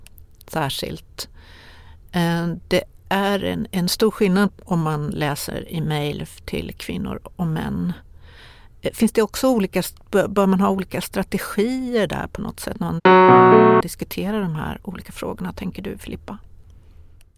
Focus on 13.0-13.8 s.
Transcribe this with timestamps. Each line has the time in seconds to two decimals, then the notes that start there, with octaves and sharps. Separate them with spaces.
13.05 F#3
13.28 B2
13.52 A3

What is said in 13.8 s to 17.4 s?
diskuterar de här olika frågorna, tänker du Filippa?